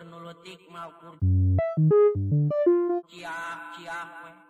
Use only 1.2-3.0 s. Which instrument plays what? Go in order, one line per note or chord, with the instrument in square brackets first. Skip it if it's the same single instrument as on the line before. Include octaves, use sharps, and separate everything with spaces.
[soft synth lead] F#2
E5
D#3
G#4
G2
D3
D5
F4
F4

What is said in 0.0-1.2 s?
nulutik mau kur